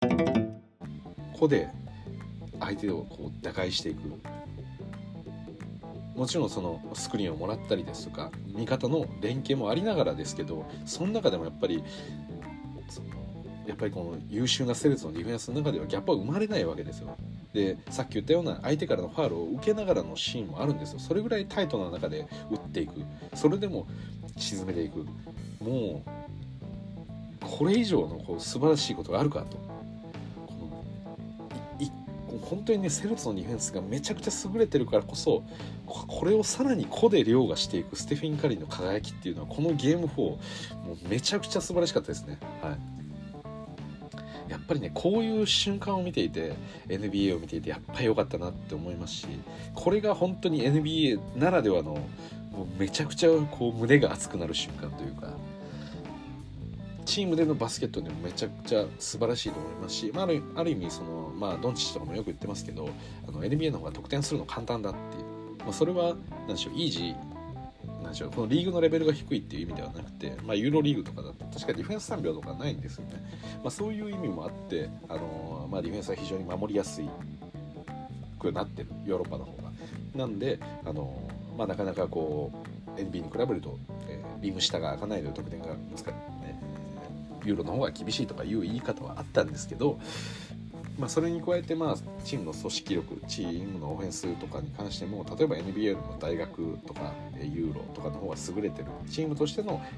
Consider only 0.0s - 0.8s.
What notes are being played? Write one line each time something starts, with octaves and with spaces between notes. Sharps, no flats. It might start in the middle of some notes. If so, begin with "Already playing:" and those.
B2
E2
E3
C3
A2